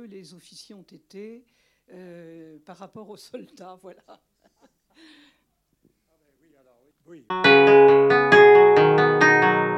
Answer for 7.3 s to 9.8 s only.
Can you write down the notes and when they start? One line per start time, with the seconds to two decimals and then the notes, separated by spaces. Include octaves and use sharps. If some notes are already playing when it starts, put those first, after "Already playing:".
Already playing: F#3
7.44 C#3 B4
7.67 G#3
7.88 C#3
8.10 B3
8.32 B2 G#4
8.55 F#3
8.76 D#3
8.98 B3
9.21 B2 D#4
9.42 F#3